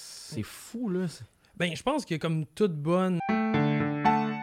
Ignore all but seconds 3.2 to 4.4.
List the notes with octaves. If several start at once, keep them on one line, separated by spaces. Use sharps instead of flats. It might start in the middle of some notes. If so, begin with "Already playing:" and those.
Already playing: G5
A3
D3
D3
A3 F#5 A5